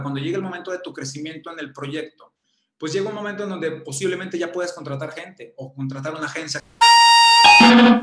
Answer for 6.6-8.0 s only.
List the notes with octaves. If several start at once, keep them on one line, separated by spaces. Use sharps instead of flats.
A#5
G#5
A#3 B3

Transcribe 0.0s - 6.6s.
cuando llegue el momento de tu crecimiento en el proyecto, pues llega un momento en donde posiblemente ya puedes contratar gente o contratar una agencia